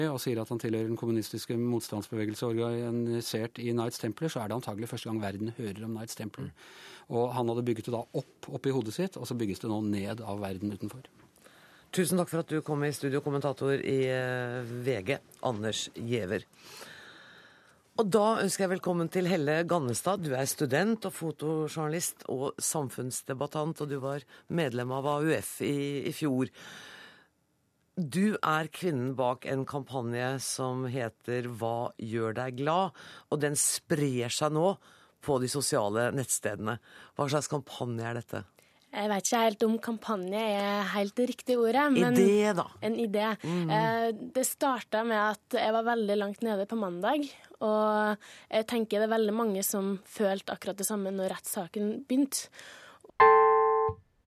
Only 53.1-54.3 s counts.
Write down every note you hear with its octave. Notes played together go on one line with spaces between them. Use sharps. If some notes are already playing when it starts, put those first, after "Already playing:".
A4 G5 A5 C6